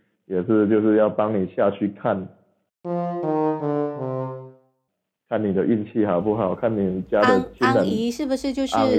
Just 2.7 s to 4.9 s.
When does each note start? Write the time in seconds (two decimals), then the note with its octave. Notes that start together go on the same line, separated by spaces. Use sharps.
2.85 F3
3.23 D#3
3.60 D3
3.98 C3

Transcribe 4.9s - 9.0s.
看你的运气好不好，看你家的安亲人安姨是不是就是